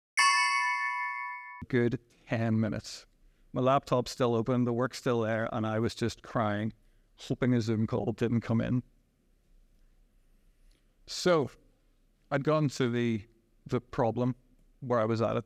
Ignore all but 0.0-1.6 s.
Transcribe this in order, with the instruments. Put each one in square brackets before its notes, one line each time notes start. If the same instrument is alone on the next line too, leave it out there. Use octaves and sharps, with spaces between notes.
[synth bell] B5 C#6 A6 C7 C#7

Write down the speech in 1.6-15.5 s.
good 10 minutes. My laptop's still open, the work's still there, and I was just crying, hoping a Zoom call didn't come in. So I'd gone to the the problem where I was at at